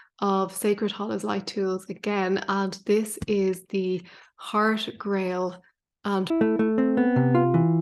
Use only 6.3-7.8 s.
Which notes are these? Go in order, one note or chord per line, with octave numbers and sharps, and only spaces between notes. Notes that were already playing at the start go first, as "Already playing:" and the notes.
Already playing: E4
A3
A3
C4
B3
C3
F4
E3